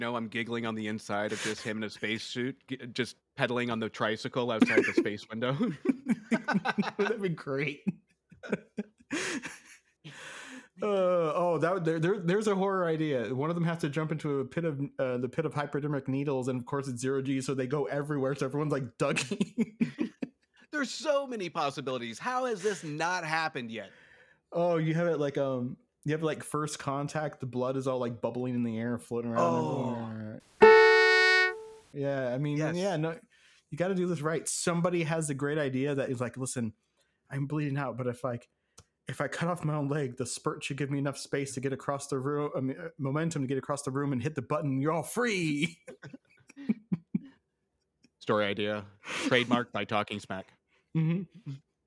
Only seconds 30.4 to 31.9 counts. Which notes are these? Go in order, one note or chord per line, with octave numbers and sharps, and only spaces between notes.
F#4 A4